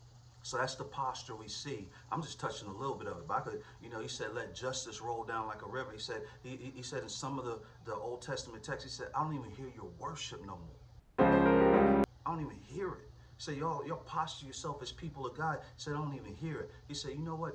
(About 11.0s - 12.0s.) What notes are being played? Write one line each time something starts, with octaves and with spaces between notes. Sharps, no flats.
C#2 C#3 F3 C5
C5
A#4
G4
C#2 C#3 G3 F4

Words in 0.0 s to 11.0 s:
So that's the posture we see. I'm just touching a little bit of it, but I could, you know, he said, let justice roll down like a river. He said, he, he said in some of the, the Old Testament texts, he said, I don't even hear your worship no more.